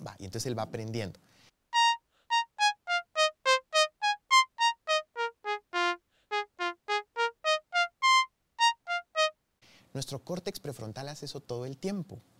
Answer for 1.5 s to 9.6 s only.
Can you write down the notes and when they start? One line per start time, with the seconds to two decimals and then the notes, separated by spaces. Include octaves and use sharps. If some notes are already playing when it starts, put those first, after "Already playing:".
1.75 A#5
2.31 A#5
2.60 G#5
2.89 F5
3.17 D#5
3.46 C5
3.74 D#5
4.03 G#5
4.32 C6
4.60 A#5
4.89 D#5
5.17 A#4
5.46 G#4
5.74 F4
6.32 G#4
6.60 F4
6.89 G#4
7.17 A#4
7.46 D#5
7.74 F5
8.03 C6
8.60 A#5
8.89 F5
9.17 D#5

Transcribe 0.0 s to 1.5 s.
Va, y entonces él va aprendiendo.